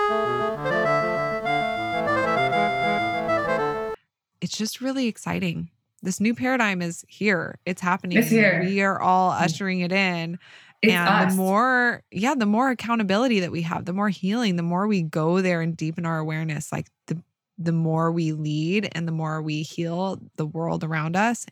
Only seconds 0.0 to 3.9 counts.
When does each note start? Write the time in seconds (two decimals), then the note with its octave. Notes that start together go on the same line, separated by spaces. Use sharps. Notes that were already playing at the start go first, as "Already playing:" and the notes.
Already playing: G#4
0.10 A3
0.25 B2
0.40 A3
0.55 D3
0.65 C5
0.70 F3 A3 D5
0.85 D3 E5
1.01 F3 A3
1.16 D3
1.30 A3
1.45 D3 F5
1.60 A3
1.76 A2
1.92 E3 A3
2.06 A2 D5
2.16 C5
2.22 E3 A3 E5
2.36 C3 F5
2.51 E3 G#3 F5
2.67 C3
2.81 E3 G#3
2.98 A2
3.12 E3 A3
3.27 A2 E5
3.37 D5
3.43 E3 A3 C5
3.57 D3 A4
3.73 A3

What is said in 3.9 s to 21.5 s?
it's just really exciting this new paradigm is here. It's happening. It's here. We are all mm. ushering it in. It's and us. the more, yeah, the more accountability that we have, the more healing, the more we go there and deepen our awareness, like the the more we lead and the more we heal the world around us.